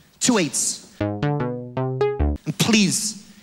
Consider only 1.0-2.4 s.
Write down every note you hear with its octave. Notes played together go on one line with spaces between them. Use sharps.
G#2
D3
B2
C3
G#4
D2